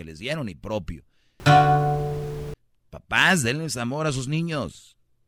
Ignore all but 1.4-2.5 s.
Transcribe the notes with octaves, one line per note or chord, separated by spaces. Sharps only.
D3 F4 F#4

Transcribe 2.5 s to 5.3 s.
Papás, denles amor a sus niños,